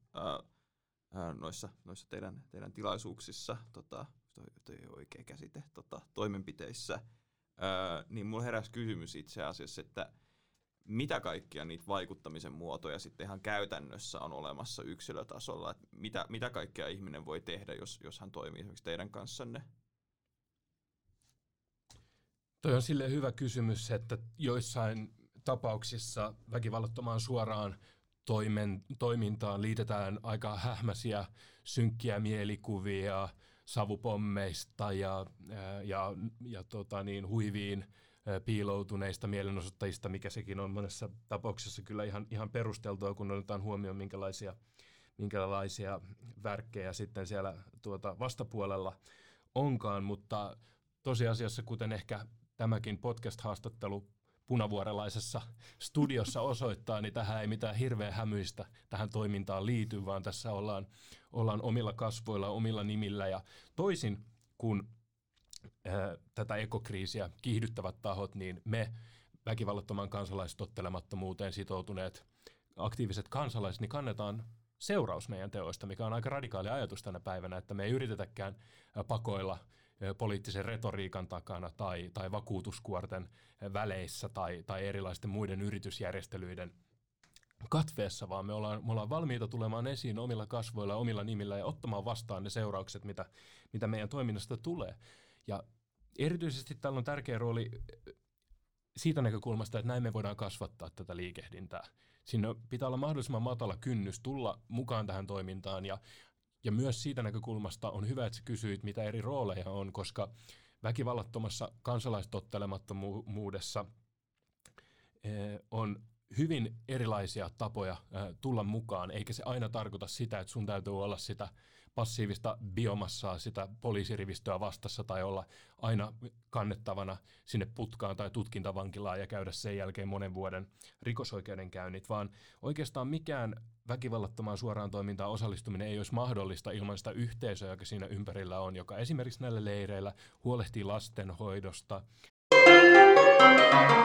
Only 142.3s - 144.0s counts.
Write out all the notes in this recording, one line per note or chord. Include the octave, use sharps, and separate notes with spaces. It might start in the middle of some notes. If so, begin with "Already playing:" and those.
C5
F4
G4
C#5
C4
D#5
C#3
A#3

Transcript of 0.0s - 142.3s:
ää, ää, noissa, noissa teidän, teidän tilaisuuksissa, tota, toi, toi oikea käsite, tota, toimenpiteissä, ää, niin mulla heräsi kysymys itse asiassa, että mitä kaikkia niitä vaikuttamisen muotoja sitten ihan käytännössä on olemassa yksilötasolla, että mitä, mitä kaikkea ihminen voi tehdä, jos, jos hän toimii esimerkiksi teidän kanssanne? Toi on sille hyvä kysymys, että joissain tapauksissa väkivallattomaan suoraan toimen, toimintaan liitetään aika hähmäsiä, synkkiä mielikuvia, savupommeista ja, ja, ja tota niin, huiviin piiloutuneista mielenosoittajista, mikä sekin on monessa tapauksessa kyllä ihan, ihan perusteltua, kun otetaan huomioon, minkälaisia, minkälaisia värkkejä sitten siellä tuota vastapuolella onkaan, mutta tosiasiassa, kuten ehkä tämäkin podcast-haastattelu punavuorelaisessa studiossa osoittaa, niin tähän ei mitään hirveän hämyistä tähän toimintaan liity, vaan tässä ollaan, ollaan omilla kasvoilla, omilla nimillä. Ja toisin kuin tätä ekokriisiä kiihdyttävät tahot, niin me väkivallattoman kansalaistottelemattomuuteen sitoutuneet aktiiviset kansalaiset, niin kannetaan seuraus meidän teoista, mikä on aika radikaali ajatus tänä päivänä, että me ei yritetäkään pakoilla poliittisen retoriikan takana tai, tai vakuutuskuorten väleissä tai, tai erilaisten muiden yritysjärjestelyiden katveessa, vaan me ollaan, me ollaan valmiita tulemaan esiin omilla kasvoilla omilla nimillä ja ottamaan vastaan ne seuraukset, mitä, mitä meidän toiminnasta tulee. Ja erityisesti tällä on tärkeä rooli siitä näkökulmasta, että näin me voidaan kasvattaa tätä liikehdintää. Siinä pitää olla mahdollisimman matala kynnys tulla mukaan tähän toimintaan ja, ja myös siitä näkökulmasta on hyvä, että sä kysyit, mitä eri rooleja on, koska väkivallattomassa kansalaistottelemattomuudessa eh, on hyvin erilaisia tapoja äh, tulla mukaan, eikä se aina tarkoita sitä, että sun täytyy olla sitä passiivista biomassaa, sitä poliisirivistöä vastassa tai olla aina kannettavana sinne putkaan tai tutkintavankilaan ja käydä sen jälkeen monen vuoden rikosoikeudenkäynnit, vaan oikeastaan mikään väkivallattomaan suoraan toimintaan osallistuminen ei olisi mahdollista ilman sitä yhteisöä, joka siinä ympärillä on, joka esimerkiksi näillä leireillä huolehtii lastenhoidosta,